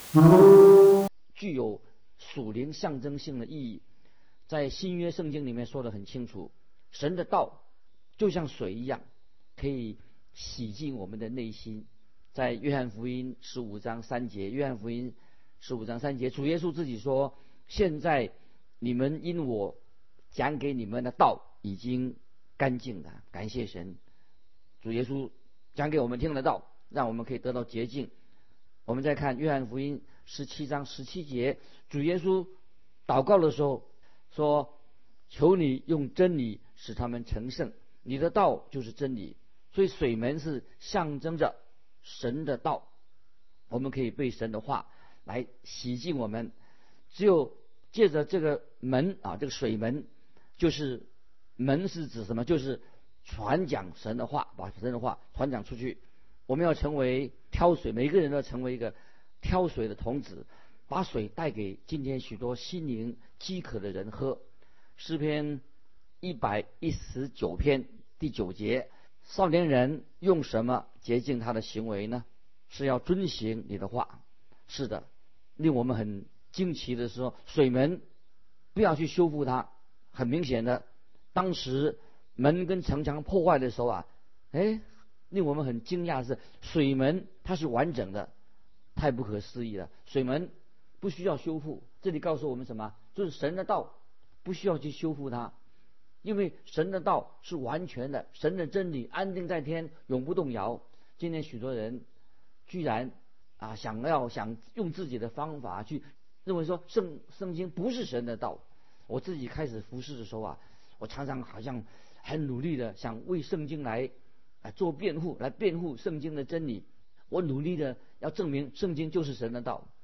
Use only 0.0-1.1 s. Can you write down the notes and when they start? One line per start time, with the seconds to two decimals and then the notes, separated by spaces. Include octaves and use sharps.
0.14 D#3
0.22 E3
0.30 F#3
0.38 G3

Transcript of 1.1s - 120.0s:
具有。属灵象征性的意义，在新约圣经里面说的很清楚，神的道就像水一样，可以洗净我们的内心。在约翰福音十五章三节，约翰福音十五章三节，主耶稣自己说：“现在你们因我讲给你们的道已经干净了。”感谢神，主耶稣讲给我们听的道，让我们可以得到洁净。我们再看约翰福音十七章十七节，主耶稣祷告的时候说：“求你用真理使他们成圣，你的道就是真理。”所以水门是象征着神的道，我们可以被神的话来洗净我们。只有借着这个门啊，这个水门，就是门是指什么？就是传讲神的话，把神的话传讲出去。我们要成为挑水，每个人都成为一个挑水的童子，把水带给今天许多心灵饥渴的人喝。诗篇一百一十九篇第九节：少年人用什么洁净他的行为呢？是要遵行你的话。是的，令我们很惊奇的是说，水门不要去修复它。很明显的，当时门跟城墙破坏的时候啊，哎。令我们很惊讶是，水门它是完整的，太不可思议了。水门不需要修复，这里告诉我们什么？就是神的道不需要去修复它，因为神的道是完全的，神的真理安定在天，永不动摇。今天许多人居然啊想要想用自己的方法去认为说圣圣经不是神的道。我自己开始服侍的时候啊，我常常好像很努力的想为圣经来。来做辩护，来辩护圣经的真理。我努力的要证明圣经就是神的道。